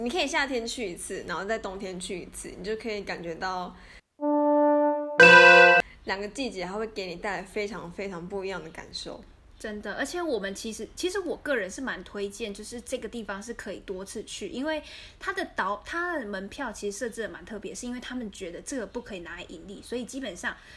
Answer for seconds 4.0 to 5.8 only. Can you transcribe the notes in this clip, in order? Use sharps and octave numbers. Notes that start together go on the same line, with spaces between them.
D4
F3 B4 G6 E7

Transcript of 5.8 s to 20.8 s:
两个季节，它会给你带来非常非常不一样的感受。真的，而且我们其实，其实我个人是蛮推荐，就是这个地方是可以多次去，因为它的导，它的门票其实设置的蛮特别，是因为他们觉得这个不可以拿来盈利，所以基本上